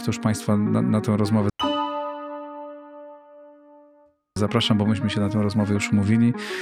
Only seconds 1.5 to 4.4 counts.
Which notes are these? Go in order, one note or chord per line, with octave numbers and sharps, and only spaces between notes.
D4 A5 B5 D#6 F#7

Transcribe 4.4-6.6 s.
zapraszam, bo myśmy się na tę rozmowę już umówili.